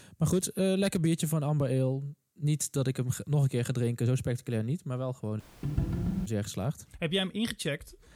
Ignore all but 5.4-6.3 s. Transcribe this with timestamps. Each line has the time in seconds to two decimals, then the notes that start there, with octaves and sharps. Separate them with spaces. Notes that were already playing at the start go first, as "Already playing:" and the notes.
5.63 D3
5.77 E3
5.92 F3
6.06 G3